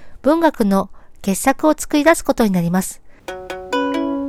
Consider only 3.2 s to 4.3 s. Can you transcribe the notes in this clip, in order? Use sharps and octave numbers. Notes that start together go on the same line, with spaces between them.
F#3
F#3
C#4 B4
E4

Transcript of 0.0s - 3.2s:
文学の傑作を作り出すことになります。